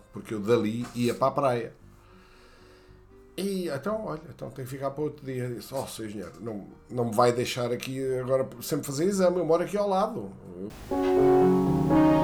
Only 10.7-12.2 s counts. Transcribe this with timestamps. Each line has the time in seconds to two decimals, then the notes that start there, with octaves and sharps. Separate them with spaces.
10.91 C#4 F#4
11.17 C#3
11.41 F#3
11.66 D#2
11.90 C#4 D#4